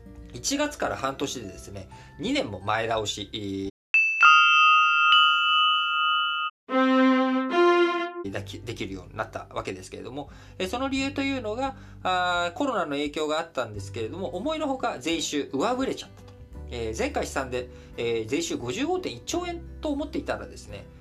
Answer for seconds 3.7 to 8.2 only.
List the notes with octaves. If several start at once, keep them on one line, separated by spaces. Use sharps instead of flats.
E7
D#6 F6 E7
F#7
C4
F4